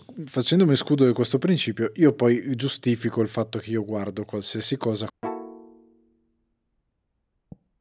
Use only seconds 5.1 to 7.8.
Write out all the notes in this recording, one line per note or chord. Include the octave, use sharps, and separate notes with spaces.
A#3 E4 F#4 A4 A5